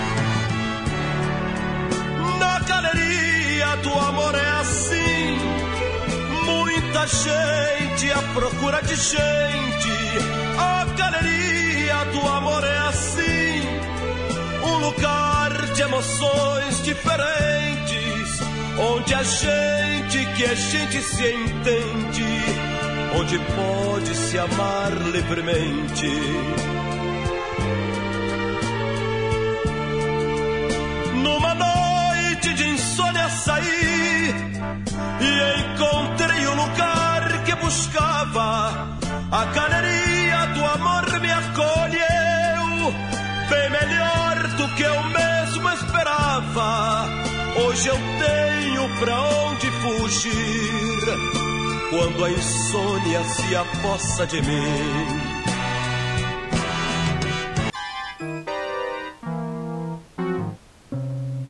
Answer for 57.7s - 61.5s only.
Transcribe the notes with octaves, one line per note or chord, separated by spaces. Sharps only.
G5 G#5 B5 C6 D6 A6
D#3 E4 D#7
D#4 G4 B4 C5 D5 A#5
E3 A#3
F3 F#3 C4 F#4
G#2 D#3 F3
C3 C4 C#4